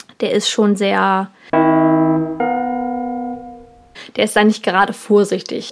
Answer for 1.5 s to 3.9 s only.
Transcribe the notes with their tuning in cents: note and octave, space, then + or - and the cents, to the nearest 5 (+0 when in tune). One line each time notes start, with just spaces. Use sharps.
D#3 +35 C4 +0 E4 +0
B3 +15 A#4 +0 F5 +40